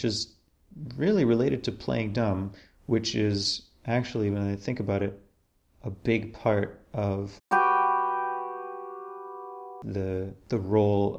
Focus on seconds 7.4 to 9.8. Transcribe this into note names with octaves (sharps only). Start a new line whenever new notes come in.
F#4 G4 B4 G5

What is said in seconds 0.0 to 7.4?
is really related to playing dumb, which is actually, when I think about it, a big part of